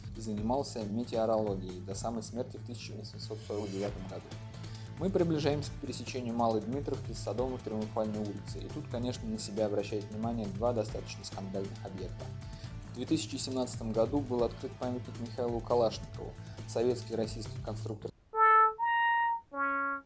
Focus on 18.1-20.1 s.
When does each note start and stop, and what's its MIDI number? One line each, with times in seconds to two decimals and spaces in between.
18.34 18.71 69
18.79 19.37 82
19.53 19.96 61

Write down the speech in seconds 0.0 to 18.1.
и занимался метеорологией до самой смерти в 1849 году. Мы приближаемся к пересечению Малой Дмитровки с Садовой Триумфальной улицы, и тут, конечно, на себя обращает внимание два достаточно скандальных объекта. В 2017 году был открыт памятник Михаилу Калашникову, Советский российский конструктор